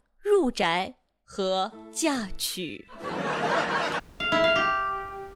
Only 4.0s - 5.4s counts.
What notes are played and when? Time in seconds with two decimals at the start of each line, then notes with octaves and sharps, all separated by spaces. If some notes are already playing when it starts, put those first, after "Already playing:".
4.20 F5
4.32 E4
4.44 F5
4.56 G4